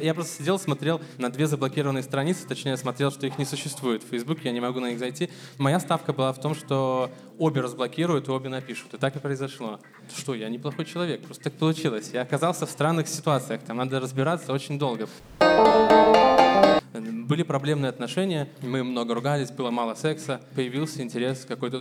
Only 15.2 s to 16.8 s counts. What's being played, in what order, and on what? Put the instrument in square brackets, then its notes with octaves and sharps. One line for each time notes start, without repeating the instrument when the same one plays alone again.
[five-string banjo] D#3 D#4 [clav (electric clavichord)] F3
[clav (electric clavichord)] A3
[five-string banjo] D4
[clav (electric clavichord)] A3
[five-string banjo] D#3 D#4 [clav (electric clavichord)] A3
[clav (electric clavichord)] A3
[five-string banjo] F3 F4
[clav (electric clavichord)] C4
[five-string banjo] F3 F4 [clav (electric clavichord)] C4
[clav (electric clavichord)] G3
[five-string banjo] D#3 D#4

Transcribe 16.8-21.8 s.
Были проблемные отношения, мы много ругались, было мало секса, появился интерес какой-то.